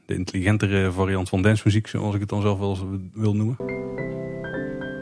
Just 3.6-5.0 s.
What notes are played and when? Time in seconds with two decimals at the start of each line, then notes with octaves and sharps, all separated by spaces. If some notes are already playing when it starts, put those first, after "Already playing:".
Already playing: C3 G3 B3
3.69 C7
3.98 C3 E3 G3 C4 B6
4.44 G6
4.53 D3 G3 C4 A6
4.81 G6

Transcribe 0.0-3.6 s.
De intelligentere variant van dancemuziek, zoals ik het dan zelf wel eens wil noemen.